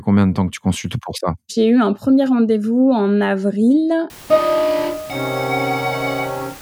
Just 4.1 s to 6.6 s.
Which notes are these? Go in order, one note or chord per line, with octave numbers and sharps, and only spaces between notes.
D4 D#4 F4 D#5
C3 D#3 C#4 F#5